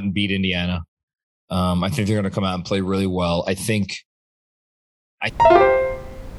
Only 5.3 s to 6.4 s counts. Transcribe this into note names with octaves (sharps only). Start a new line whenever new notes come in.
A#5
E5
F4
G4
C5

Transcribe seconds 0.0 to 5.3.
and beat Indiana. Um, I think they're gonna come out and play really well. I think, I